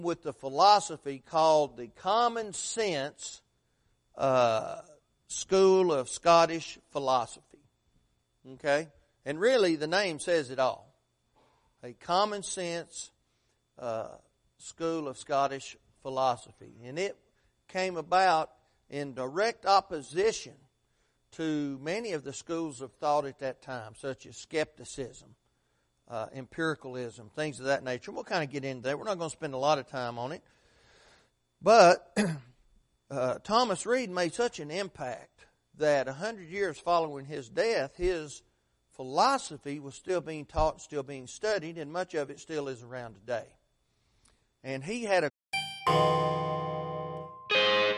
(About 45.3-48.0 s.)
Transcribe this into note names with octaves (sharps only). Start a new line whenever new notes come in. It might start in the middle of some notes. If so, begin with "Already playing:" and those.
G5
F2 B2 D#3 C6
G#4 C5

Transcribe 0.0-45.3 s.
with the philosophy called the Common Sense uh, School of Scottish Philosophy. Okay? And really, the name says it all. A common sense uh, school of Scottish philosophy. And it came about in direct opposition to many of the schools of thought at that time, such as skepticism, uh, empiricalism, things of that nature. We'll kind of get into that. We're not going to spend a lot of time on it. But uh, Thomas Reid made such an impact that a hundred years following his death, his philosophy was still being taught, still being studied, and much of it still is around today. And he had a